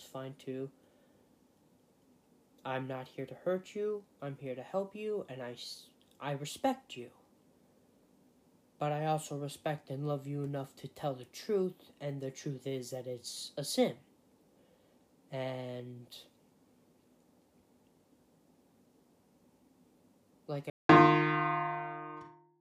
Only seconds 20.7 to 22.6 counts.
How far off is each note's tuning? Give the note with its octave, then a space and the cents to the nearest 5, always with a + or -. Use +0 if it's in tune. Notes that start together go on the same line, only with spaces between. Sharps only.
D#3 -30 F4 +0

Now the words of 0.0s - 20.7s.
fine too. I'm not here to hurt you. I'm here to help you and I I respect you. But I also respect and love you enough to tell the truth, and the truth is that it's a sin. And like